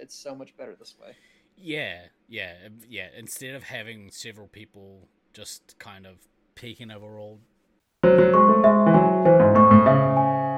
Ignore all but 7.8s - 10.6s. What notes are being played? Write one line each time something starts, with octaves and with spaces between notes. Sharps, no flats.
F#3 C5
F#3
G#3 C#6
A3
G#3 E5
E3
F#3 G#5
E3 C5
G#2
A2 C#6
A2
C#3 E5
G#5